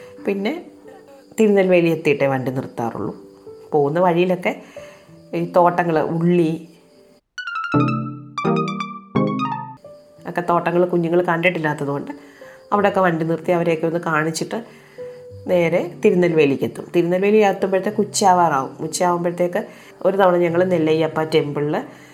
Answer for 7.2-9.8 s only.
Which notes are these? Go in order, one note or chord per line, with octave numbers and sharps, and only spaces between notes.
F#6
F6
E6
F6
C3 E3 A3 D4 E6
D#6
E6
D6
E3 G3 A#3 D#6
D#6
D6
D6
C3 D#3 G#3 C4 C#6
C#6
D#6
A#5
A5